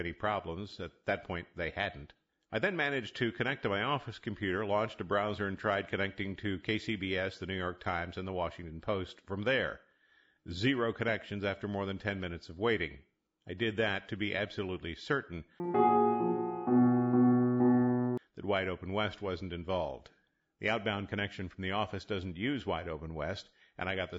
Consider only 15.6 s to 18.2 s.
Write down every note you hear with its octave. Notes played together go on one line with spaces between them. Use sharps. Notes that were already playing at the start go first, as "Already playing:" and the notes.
Already playing: F3
A#2 F#4 G#4
F3
B2
B2
B2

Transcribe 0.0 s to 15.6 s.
any problems. At that point, they hadn't. I then managed to connect to my office computer, launched a browser, and tried connecting to KCBS, the New York Times, and the Washington Post from there. Zero connections after more than 10 minutes of waiting. I did that to be absolutely certain